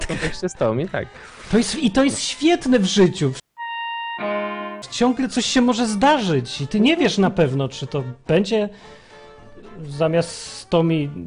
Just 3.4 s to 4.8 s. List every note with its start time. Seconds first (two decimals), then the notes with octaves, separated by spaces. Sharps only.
3.60 A#5
4.18 G#3 D#4 F4